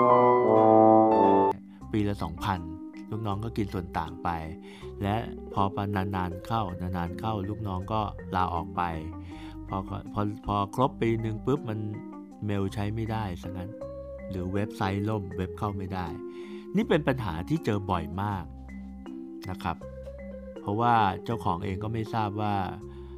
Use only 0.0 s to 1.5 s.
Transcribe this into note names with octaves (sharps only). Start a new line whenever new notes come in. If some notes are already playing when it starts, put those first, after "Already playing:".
Already playing: B2 C6 D6
B5
A2
G2 A5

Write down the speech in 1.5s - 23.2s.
ปีละ 2,000 ลูกน้องก็กินส่วนต่างไป และพอปนานๆเข้านานๆเข้า ลูกน้องก็ลาออกไปพอพอพอครบปีหนึ่งปุ๊บมันเมลใช้ไม่ได้ซะงั้นหรือเว็บไซต์ล่มเว็บเข้าไม่ได้นี่เป็นปัญหาที่เจอบ่อยมากนะครับเพราะว่าเจ้าของเองก็ไม่ทราบว่า